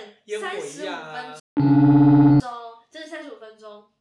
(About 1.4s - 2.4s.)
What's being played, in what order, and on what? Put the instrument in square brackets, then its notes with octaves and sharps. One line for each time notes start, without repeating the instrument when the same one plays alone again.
[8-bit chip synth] C#3 C#4 D4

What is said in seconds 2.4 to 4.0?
钟，真的三十五分钟。